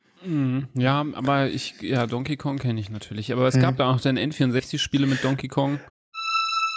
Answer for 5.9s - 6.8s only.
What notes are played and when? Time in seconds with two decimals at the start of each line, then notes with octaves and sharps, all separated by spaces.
6.12 E6